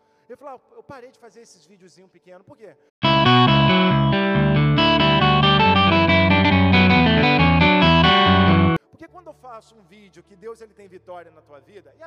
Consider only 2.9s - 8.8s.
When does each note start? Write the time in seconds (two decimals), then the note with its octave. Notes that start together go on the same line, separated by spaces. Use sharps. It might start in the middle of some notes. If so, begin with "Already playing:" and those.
3.03 C#2 E4
3.26 B2 F#4
3.47 C#2 E4
3.69 F#3
3.91 C#2
4.13 G3
4.35 D2
4.56 D3
4.78 D2 E4
5.00 G3 E4
5.21 D2 F#4
5.43 G3 G4
5.60 A4
5.65 F#2
5.76 G4
5.87 E3 E4
6.08 F#2 E4
6.30 G3 D4
6.45 D4
6.51 F#2 C#4
6.73 F#3 B3
6.90 B3
6.95 E2
7.06 A3
7.17 D3
7.23 B3
7.39 E2 C#4
7.61 F#3 D4
7.82 E2 E4
8.04 G3 F#4
8.26 F#2
8.48 E3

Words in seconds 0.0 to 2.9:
Ele falou: ah, Eu parei de fazer esses videozinhos pequenos. Por quê?